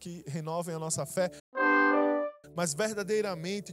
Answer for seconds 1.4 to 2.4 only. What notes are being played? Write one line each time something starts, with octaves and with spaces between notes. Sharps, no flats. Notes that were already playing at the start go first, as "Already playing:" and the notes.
B3 D4 G4 C5
D5